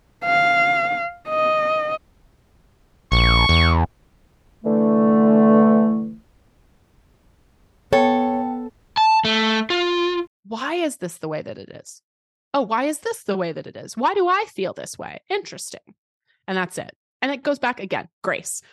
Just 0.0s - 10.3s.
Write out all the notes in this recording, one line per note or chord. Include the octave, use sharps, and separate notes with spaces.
F5
D#5
A#1 C#6
E2
D3 E3 A3
B3 A4 C#5 G5 A5
A5
A3
F4